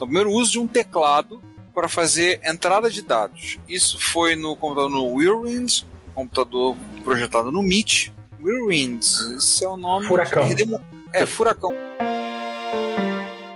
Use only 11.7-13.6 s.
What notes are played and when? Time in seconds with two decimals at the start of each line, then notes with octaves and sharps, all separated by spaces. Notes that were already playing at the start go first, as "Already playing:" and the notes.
Already playing: C4 E4 G4 D5
12.00 A#3 F4 A#4 D5 F5
12.73 A3
12.97 G3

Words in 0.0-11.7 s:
o primeiro uso de um teclado para fazer entrada de dados. Isso foi no computador no Whirlwind, computador projetado no MIT. Whirlwinds, esse é o nome. Furacão. Redemo- É, furacão